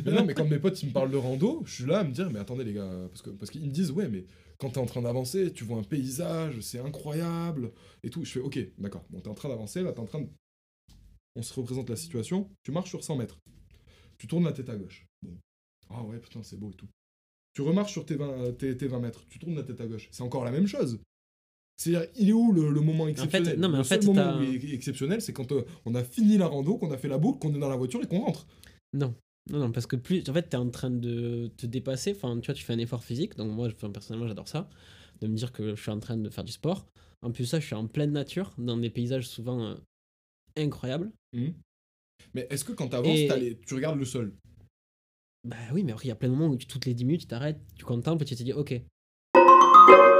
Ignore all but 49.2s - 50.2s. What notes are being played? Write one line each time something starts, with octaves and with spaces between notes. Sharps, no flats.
F4 C5 A#5
C6
C#6
D#6
F#4 A#4 C#5 C#6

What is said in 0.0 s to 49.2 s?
Mais non, mais quand mes potes ils me parlent de rando, je suis là à me dire, mais attendez les gars, parce que parce qu'ils me disent, ouais, mais quand t'es en train d'avancer, tu vois un paysage, c'est incroyable et tout. Je fais, ok, d'accord. Bon, t'es en train d'avancer, là, t'es en train de. On se représente la situation. Tu marches sur 100 mètres. Tu tournes la tête à gauche. Bon. Ah ouais, putain, c'est beau et tout. Tu remarches sur tes 20, tes, tes 20 mètres. Tu tournes la tête à gauche. C'est encore la même chose. C'est-à-dire, il est où le, le moment exceptionnel non, mais Le en seul fait, moment t'as- où il est exceptionnel, c'est quand euh, on a fini la rando, qu'on a fait la boucle, qu'on est dans la voiture et qu'on rentre. Non. Non, non, parce que plus. En fait, t'es en train de te dépasser. Enfin, tu vois, tu fais un effort physique. Donc, moi, enfin, personnellement, j'adore ça. De me dire que je suis en train de faire du sport. En plus, ça, je suis en pleine nature, dans des paysages souvent euh, incroyables. Mhm. Mais est-ce que quand t'avances, Et- t'as les- tu regardes le sol? Bah oui, mais après, il y a plein de moments où tu- toutes les 10 minutes, tu t'arrêtes, tu contemples et tu te dis, ok,